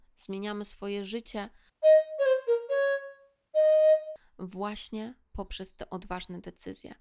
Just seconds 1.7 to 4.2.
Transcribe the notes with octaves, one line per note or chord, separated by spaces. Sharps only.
D#5
C#5
C5
A#4
C#5
D#5